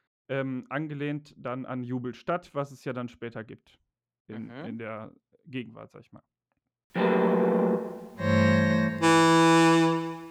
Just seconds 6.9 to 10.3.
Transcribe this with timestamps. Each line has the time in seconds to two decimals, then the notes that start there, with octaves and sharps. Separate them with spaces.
6.96 F3 F#3 A3 A#3 G4 B4
8.18 G2 E3 A3 C5 C#5 A#6
9.01 E3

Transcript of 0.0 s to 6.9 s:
ähm, angelehnt dann an Jubelstadt, was es ja dann später gibt. In, mhm. in der Gegenwart, sag ich mal.